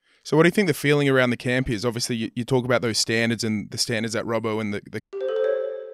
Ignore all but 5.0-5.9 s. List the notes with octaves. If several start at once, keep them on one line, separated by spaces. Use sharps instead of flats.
G4
C5
A4
C5
C#5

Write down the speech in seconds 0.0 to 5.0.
So, what do you think the feeling around the camp is? Obviously, you, you talk about those standards and the standards that Robbo and the, the